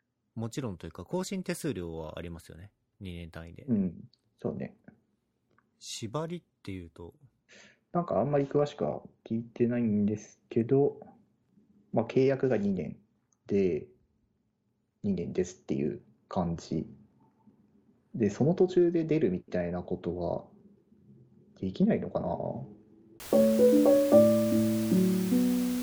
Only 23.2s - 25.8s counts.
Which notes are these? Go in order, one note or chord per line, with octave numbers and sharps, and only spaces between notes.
A3 C#5
B4
D4
C#5
A2 D5
A2
F#3
B3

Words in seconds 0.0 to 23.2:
もちろんというか、更新手数料はありますよね。2年単位で。う。うん。そうね。縛りっていうと、なんかあんまり詳しくは聞いてないんですけど、まあ契約が2年 で、2年ですっていう感じ。で、その途中で出るみたいなことはできないのかな？